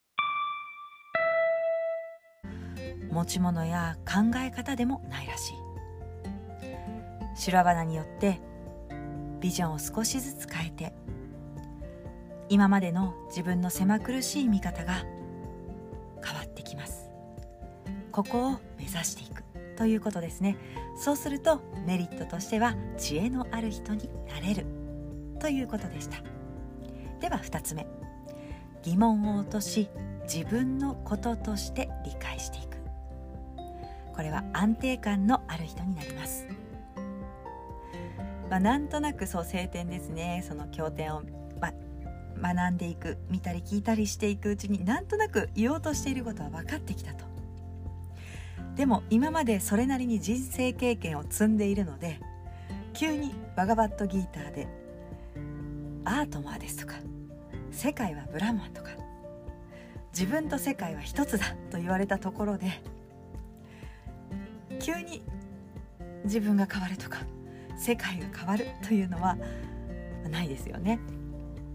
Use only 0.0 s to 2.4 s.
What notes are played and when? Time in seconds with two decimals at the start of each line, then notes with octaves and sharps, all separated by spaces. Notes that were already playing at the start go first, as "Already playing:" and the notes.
0.19 D6
1.15 E5